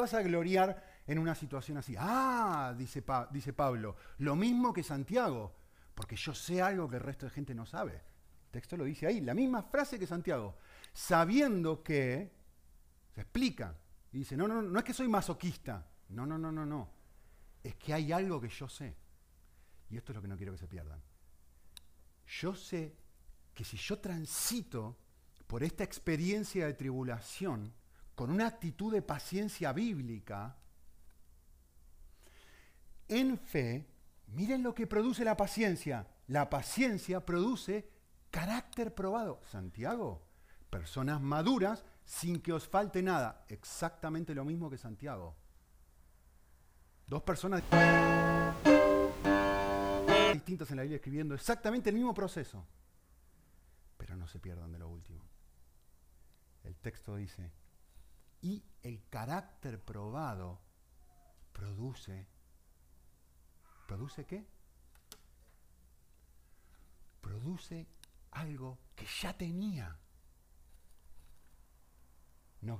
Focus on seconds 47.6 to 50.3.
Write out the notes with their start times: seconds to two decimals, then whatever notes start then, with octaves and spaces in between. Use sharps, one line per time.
47.72 E3 A3 C#4
48.65 D4 G4 C5
49.25 G2
50.08 G3 G#3 E4